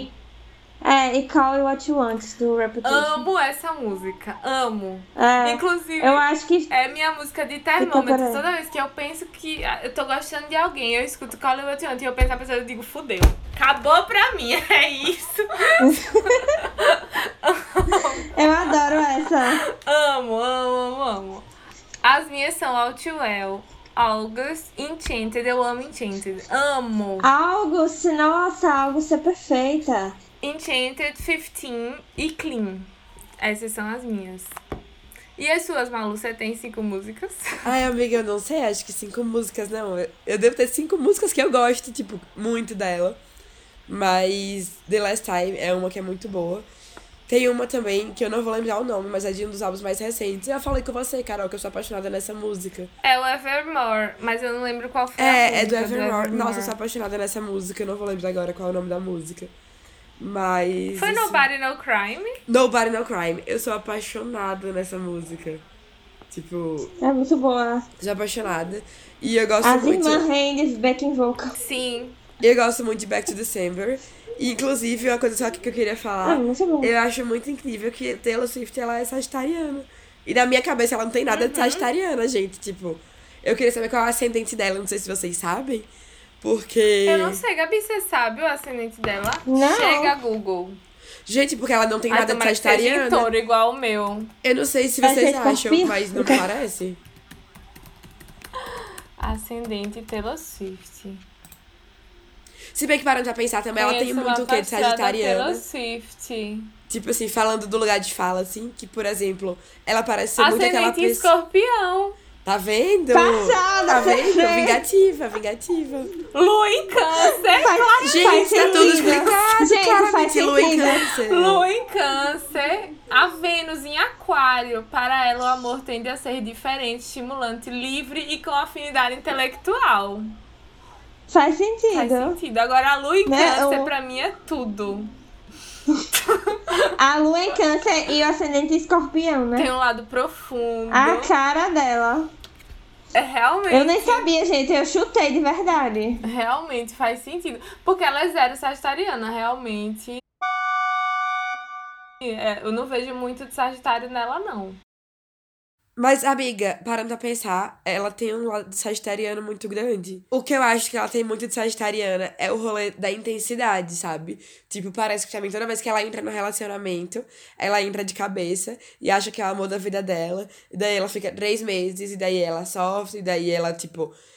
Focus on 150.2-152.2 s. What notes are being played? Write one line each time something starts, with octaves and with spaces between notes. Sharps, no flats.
F#5 D6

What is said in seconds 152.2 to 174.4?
é, eu não vejo muito de Sagitário nela, não. Mas, amiga, parando pra pensar, ela tem um lado de sagitariano muito grande. O que eu acho que ela tem muito de sagitariana é o rolê da intensidade, sabe? Tipo, parece que também toda vez que ela entra no relacionamento, ela entra de cabeça e acha que é o amor da vida dela. E daí ela fica três meses, e daí ela sofre, e daí ela, tipo,